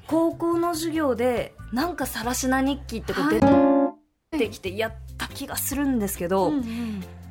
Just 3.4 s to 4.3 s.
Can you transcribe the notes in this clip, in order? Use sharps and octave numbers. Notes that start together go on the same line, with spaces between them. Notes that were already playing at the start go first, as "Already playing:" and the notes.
C#4 D4 F4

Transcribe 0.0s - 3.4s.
高校の授業でなんかさらしな日記ってこうはい。